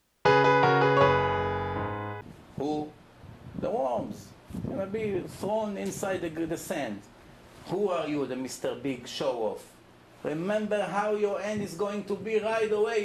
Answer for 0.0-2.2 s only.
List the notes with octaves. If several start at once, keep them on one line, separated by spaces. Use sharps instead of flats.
C#3 G#4 B4
G#4 B4
C#3 F#4 A#4
G#4 B4
C#5
F#1 G#4 B4
F#1
G#2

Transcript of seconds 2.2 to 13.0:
Who? The worms. Gonna be thrown inside the, the sand. Who are you, the Mr. Big show off? Remember how your end is going to be right away.